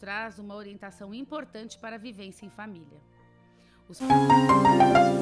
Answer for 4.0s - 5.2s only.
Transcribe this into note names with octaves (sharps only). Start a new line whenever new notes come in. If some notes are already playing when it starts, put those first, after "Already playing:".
Already playing: C4
C#3 G#5
C4 A#5
G3 C6
A#5
F4
G5
G3 F5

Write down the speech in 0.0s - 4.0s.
traz uma orientação importante para a vivência em família. Os